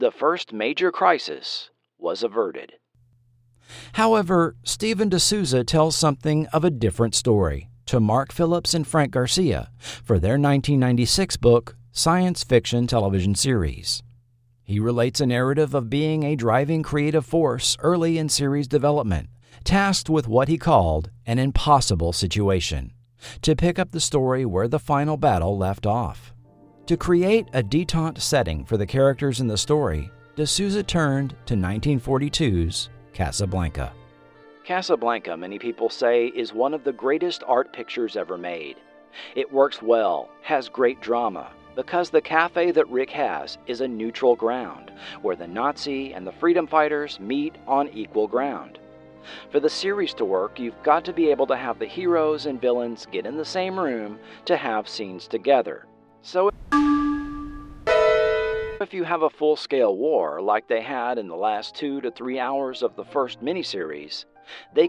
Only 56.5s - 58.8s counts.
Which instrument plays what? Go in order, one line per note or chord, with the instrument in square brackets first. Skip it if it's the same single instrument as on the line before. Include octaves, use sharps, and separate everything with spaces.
[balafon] D4 D6
[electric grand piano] A4 B4 D#5 [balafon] E5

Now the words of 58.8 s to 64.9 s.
if you have a full scale war like they had in the last two to three hours of the first miniseries, they